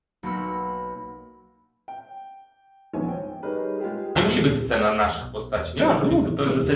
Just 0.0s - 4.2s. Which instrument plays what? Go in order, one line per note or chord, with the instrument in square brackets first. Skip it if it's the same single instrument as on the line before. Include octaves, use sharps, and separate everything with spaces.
[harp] B1 A#3 F#4 B5 E6
[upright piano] G5
D#1 A#1 G#2 B3 C#5 G#5
G5
G3 D#4 G#4 A#4 B4 C#5
G#3 F4 G4 G#4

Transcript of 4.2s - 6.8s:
Nie musi być scena naszych postaci, nie Tak, może być no, To, że zupełnie...